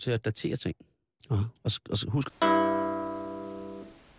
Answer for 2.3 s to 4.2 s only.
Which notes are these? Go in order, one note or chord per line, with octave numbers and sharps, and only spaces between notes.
G2 E4